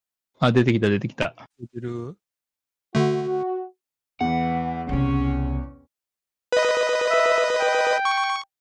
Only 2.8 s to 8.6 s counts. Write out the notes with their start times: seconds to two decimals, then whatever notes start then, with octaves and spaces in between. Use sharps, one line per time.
2.95 D3 A3 F#4
4.21 E2 E3 F#5
4.89 C2 C#3 C4 C#4
6.52 B4 D#5
7.10 E5
7.60 G5
8.05 C#6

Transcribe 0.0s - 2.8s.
あ、出てきた、出てきた。聞いてる？